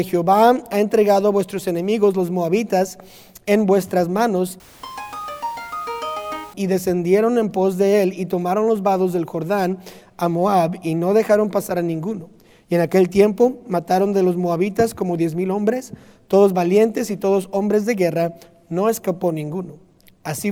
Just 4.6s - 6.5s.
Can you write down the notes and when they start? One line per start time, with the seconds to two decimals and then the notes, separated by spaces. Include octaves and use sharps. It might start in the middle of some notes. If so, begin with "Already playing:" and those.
4.83 C6
4.97 G#5
5.13 D#6
5.28 D5
5.42 A#5
5.57 F5
5.72 D#6
5.87 A#4
6.02 D#5
6.16 G#4
6.32 D#4